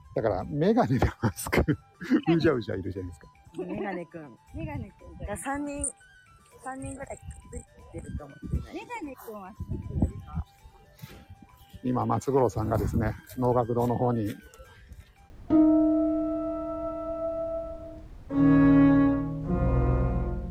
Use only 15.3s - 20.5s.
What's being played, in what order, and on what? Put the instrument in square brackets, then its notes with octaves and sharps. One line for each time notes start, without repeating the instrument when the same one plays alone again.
[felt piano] D#4 [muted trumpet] E5
[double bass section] A#1 D#3 C#4
F1 B1 F3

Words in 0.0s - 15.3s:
だから、メガネでマスク、うじゃうじゃいるじゃないですか。メガネくん。メガネくんだが3人、三人ぐらいくっついてるかもしれない。メガネくんは今、松五郎さんがですね、能楽堂の方に、